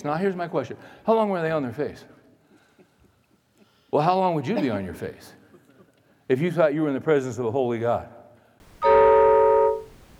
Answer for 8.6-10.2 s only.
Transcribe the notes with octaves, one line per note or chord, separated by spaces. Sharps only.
G4 A4 C#5 A#5 D#6